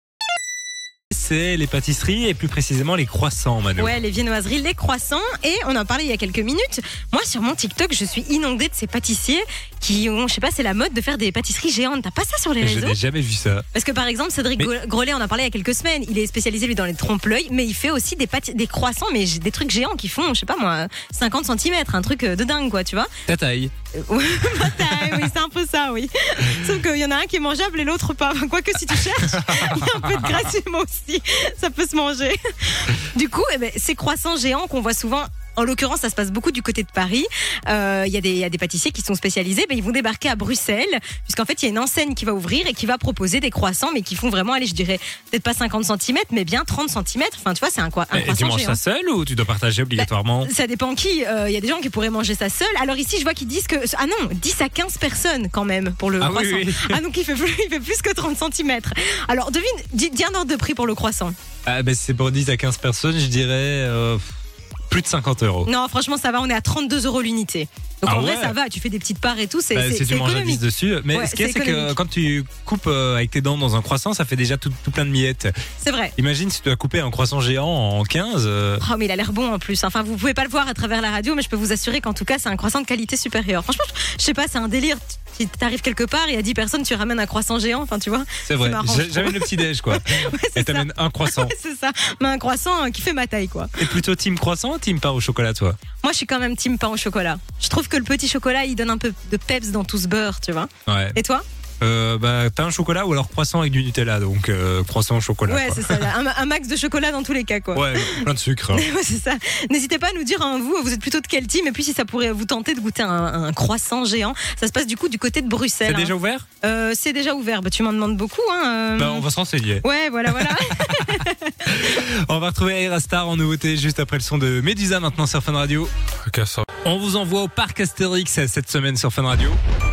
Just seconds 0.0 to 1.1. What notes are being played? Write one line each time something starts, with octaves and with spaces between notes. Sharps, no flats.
A5
F5
B6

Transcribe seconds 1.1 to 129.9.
C'est les pâtisseries et plus précisément les croissants, Manu. Ouais, les viennoiseries, les croissants. Et on en parlait il y a quelques minutes. Moi, sur mon TikTok, je suis inondée de ces pâtissiers qui ont, je sais pas, c'est la mode de faire des pâtisseries géantes. T'as pas ça sur les Je réseaux n'ai jamais vu ça. Parce que par exemple, Cédric Mais- on en parlait il y a quelques semaines. Il est spécialisé lui dans les trompe-l'œil, mais il fait aussi des, des croissants, mais des trucs géants qui font, je sais pas moi, 50 cm, un truc euh, de dingue, quoi, tu vois. Ta taille. Ouais, ma taille, oui, c'est un peu ça, oui. Sauf qu'il y en a un qui est mangeable et l'autre pas. Quoique si tu cherches, a un peu de graisse aussi. Ça peut se manger. Du coup, eh ben, ces croissants géants qu'on voit souvent. En l'occurrence, ça se passe beaucoup du côté de Paris. Euh, Il y, a des- il y a des pâtissiers qui sont spécialisés. Ben, ils vont débarquer à Bruxelles, puisqu'en fait, il y a une enseigne qui va ouvrir et qui va proposer des croissants, mais qui font vraiment, allez, je dirais, peut-être pas 50 cm, mais bien 30 cm. Enfin, tu vois, c'est un, quoi- un Et tu croissant manges géant. ça seul ou tu dois partager obligatoirement Ça dépend qui. Euh, Il y a des gens qui pourraient manger ça seul. Alors ici, je vois qu'ils disent que. Ah non, 10 à 15 personnes quand même pour le Ah oui, croissant. oui. Ah donc il fait, plus, il fait plus que 30 cm. Alors devine, dis, dis un ordre de prix pour le croissant. ah, ben, C'est pour 10 à 15 personnes, je dirais euh, plus de 50 euros. Non, franchement, ça va, on est à 32 euros l'unité. Donc Ah en vrai, ouais. ça va, tu fais des petites parts et tout, c'est Bah, c'est- 10 économique. dessus. Mais Ouais, ce qu'il y a, c'est que quand tu coupes euh, avec tes dents dans un croissant, ça fait déjà tout, tout plein de miettes. C'est vrai. Imagine si tu dois couper un croissant géant en 15. euh, Oh, mais il a l'air bon en plus. Enfin, vous pouvez pas le voir à travers la radio, mais je peux vous assurer qu'en tout cas, c'est un croissant de qualité supérieure. Franchement, je sais pas, c'est un délire. Si t'arrives quelque part, il y a 10 personnes, tu ramènes un croissant géant, enfin, tu vois. C'est vrai. J'amène le petit déj quoi. Ouais, Et t'amènes un croissant. C'est ça. Mais un croissant euh, qui fait ma taille, quoi. T'es plutôt team croissant ou team pain au chocolat toi? Moi, je suis quand même team pain au chocolat. Je trouve que le petit chocolat, il donne un peu de peps dans tout ce beurre, tu vois. Ouais. Et toi? Euh, bah, pain au chocolat ou alors croissant avec du Nutella. Donc euh, croissant au chocolat. Ouais, quoi. c'est ça. Un, un max de chocolat dans tous les cas, quoi. Ouais, plein de sucre. hein. Ouais, c'est ça. N'hésitez pas à nous dire, hein, vous, vous êtes plutôt de quel team Et puis, si ça pourrait vous tenter de goûter un, un croissant géant, ça se passe du coup du côté de Bruxelles. C'est hein. déjà ouvert? Euh, c'est déjà ouvert. Bah, tu m'en demandes beaucoup. Hein, euh. Bah, on va se renseigner. Ouais, voilà, voilà. On va retrouver Aerastar en nouveauté juste après le son de Medusa maintenant sur Fun Radio. On vous envoie au parc Astérix cette semaine sur Fun Radio.